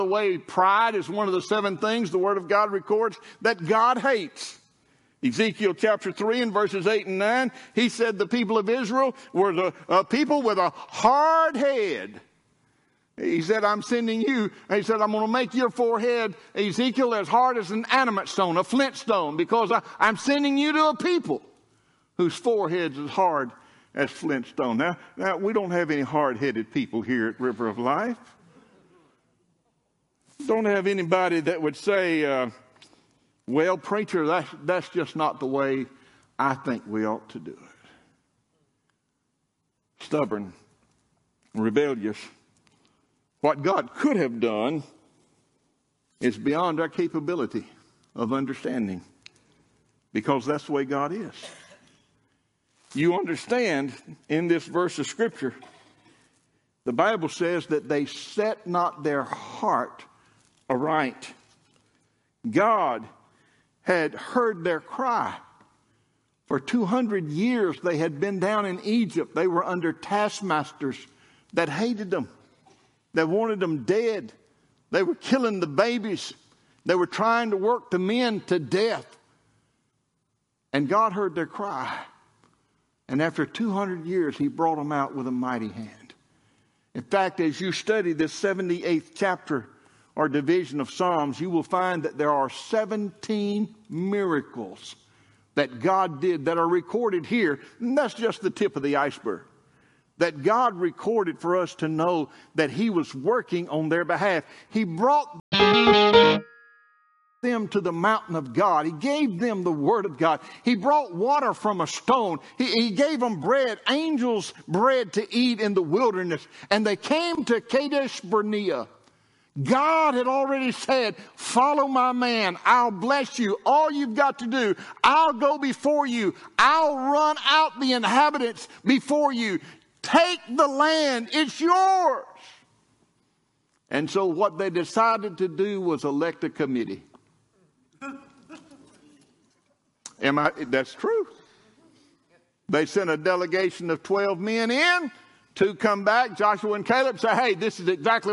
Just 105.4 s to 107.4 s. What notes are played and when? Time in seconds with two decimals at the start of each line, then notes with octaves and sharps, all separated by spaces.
105.53 G3
105.60 G#4
105.73 A#3
105.87 G#4
105.93 G#3
106.13 G#3 A#4
106.23 D#3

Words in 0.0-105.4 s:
the way, pride is one of the seven things the Word of God records that God hates. Ezekiel chapter 3 and verses 8 and 9, he said the people of Israel were the uh, people with a hard head he said, I'm sending you. He said, I'm going to make your forehead, Ezekiel, as hard as an animate stone, a flint stone, because I, am sending you to a people whose foreheads as hard as flint stone. Now, now, we don't have any hard headed people here at River of Life. Don't have anybody that would say, uh, well, preacher, that's, that's just not the way I think we ought to do it. Stubborn, rebellious, what God could have done is beyond our capability of understanding because that's the way God is. You understand in this verse of Scripture, the Bible says that they set not their heart aright. God had heard their cry. For 200 years they had been down in Egypt. They were under taskmasters that hated them. They wanted them dead. They were killing the babies. They were trying to work the men to death. And God heard their cry. And after 200 years, He brought them out with a mighty hand. In fact, as you study this 78th chapter or division of Psalms, you will find that there are 17 miracles that God did that are recorded here. And that's just the tip of the iceberg that God recorded for us to know that He was working on their behalf. He brought